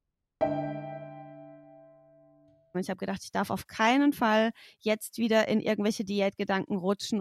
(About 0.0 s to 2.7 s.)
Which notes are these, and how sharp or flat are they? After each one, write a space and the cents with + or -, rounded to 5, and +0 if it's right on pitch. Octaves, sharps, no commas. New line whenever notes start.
D3 +5 E5 -10 G5 +0